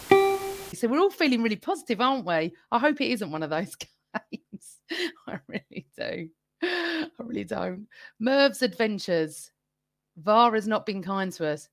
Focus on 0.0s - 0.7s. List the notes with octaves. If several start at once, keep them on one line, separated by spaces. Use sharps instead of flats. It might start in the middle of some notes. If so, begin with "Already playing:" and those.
G4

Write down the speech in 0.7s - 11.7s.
So we're all feeling really positive, aren't we? I hope it isn't one of those games. I really do. I really don't. Merv's Adventures. VAR has not been kind to us.